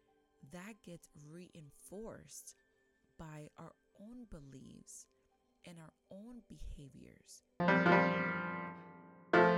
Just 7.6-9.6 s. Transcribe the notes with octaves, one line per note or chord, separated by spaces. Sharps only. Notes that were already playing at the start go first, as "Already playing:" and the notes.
Already playing: F3
G3
F3
G3
F3 A3